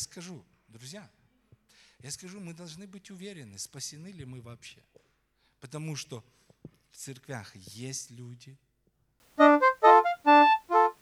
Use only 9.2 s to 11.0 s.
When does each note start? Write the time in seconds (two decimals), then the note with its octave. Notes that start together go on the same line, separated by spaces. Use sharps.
9.39 D4 D#5
9.61 C5
9.83 A4 D#5
9.86 F4
10.05 F5
10.26 D4 A5
10.70 F4 A4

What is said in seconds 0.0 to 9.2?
скажу, друзья, я скажу, мы должны быть уверены, спасены ли мы вообще. Потому что в церквях есть люди,